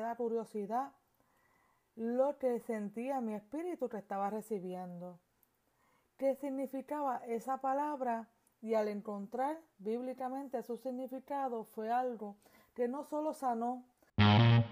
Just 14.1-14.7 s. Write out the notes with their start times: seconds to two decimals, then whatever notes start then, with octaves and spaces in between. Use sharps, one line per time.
14.19 G#2
14.39 A#2